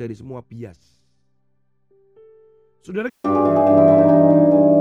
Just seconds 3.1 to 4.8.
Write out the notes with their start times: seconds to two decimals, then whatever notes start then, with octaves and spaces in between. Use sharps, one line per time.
3.24 G2 G4
3.35 G#4
3.45 E3
3.56 G#4
3.66 G2 G4
3.77 E4
3.88 E3 E4
3.98 D#4
4.08 G2 D#4
4.30 E3 E4
4.51 G2 G#4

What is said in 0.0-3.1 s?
dari semua bias. Saudara